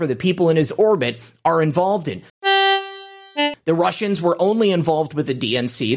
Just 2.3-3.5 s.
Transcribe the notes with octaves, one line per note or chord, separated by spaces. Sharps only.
G4
D4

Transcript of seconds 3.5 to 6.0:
The Russians were only involved with the DNC.